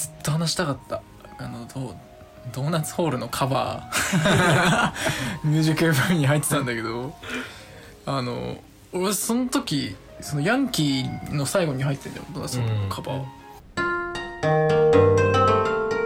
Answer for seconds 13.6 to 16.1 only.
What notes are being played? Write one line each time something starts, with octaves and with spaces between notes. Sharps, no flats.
F4
A#5
D#3
A#3
G2
C5
C4
A3
F5
A#4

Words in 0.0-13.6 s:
と話したかった。あのドドーナツホールのカバー。ミュージック FM に入ってたんだけど。あの俺その時そのヤンキーの最後に入ってんじゃんドーナツホールのカバー、